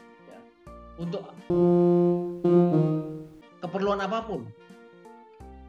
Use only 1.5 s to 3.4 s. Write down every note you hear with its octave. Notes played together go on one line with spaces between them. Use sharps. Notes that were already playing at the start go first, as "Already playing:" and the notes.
Already playing: F3
F3
D#3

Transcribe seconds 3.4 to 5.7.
keperluan apa pun.